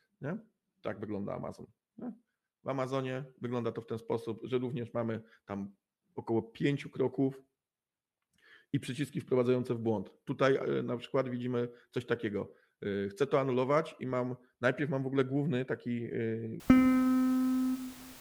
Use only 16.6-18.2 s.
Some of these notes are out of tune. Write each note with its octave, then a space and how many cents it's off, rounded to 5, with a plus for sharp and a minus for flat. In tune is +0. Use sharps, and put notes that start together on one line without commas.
C4 -30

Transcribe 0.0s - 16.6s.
Nie? Tak wygląda Amazon. Nie? W Amazonie wygląda to w ten sposób, że również mamy tam około pięciu kroków i przyciski wprowadzające w błąd. Tutaj e, na przykład widzimy coś takiego. E, chcę to anulować i mam, najpierw mam w ogóle główny taki e,